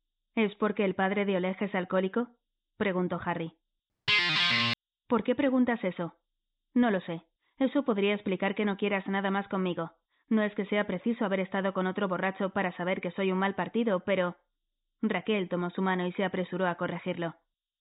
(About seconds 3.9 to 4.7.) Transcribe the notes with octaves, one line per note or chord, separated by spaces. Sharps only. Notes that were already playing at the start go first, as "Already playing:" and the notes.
G#3
F3
D#3
G3
F3
A#2